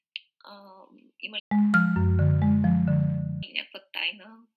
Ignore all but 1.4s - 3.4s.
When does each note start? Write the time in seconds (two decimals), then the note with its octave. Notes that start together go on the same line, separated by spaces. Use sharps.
1.51 G#3
1.74 F3 F6
1.96 F#2
2.19 D3
2.42 G#3
2.64 F3
2.88 D3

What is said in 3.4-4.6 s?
ли някаква тайна,